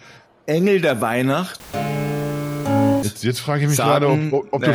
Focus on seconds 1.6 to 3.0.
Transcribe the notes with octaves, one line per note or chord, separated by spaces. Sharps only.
D3 G#3 F4
A2 C#4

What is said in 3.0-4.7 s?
Jetzt, jetzt frage ich mich Sagen, gerade, ob, ob, ob du ja.